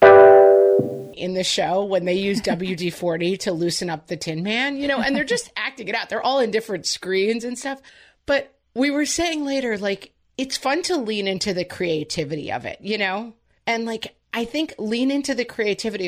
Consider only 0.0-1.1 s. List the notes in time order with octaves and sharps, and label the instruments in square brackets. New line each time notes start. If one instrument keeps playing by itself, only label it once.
[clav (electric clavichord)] G4 B4 D5 E5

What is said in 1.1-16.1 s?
in the show when they use WD 40 to loosen up the Tin Man, you know, and they're just acting it out. They're all in different screens and stuff. But we were saying later, like, it's fun to lean into the creativity of it, you know? And like, I think lean into the creativity